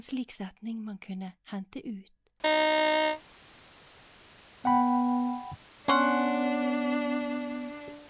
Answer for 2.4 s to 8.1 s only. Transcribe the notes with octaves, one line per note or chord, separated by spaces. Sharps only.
D#4
B3 F#5 G5 B5
B3 C#4 D4 F#5 C6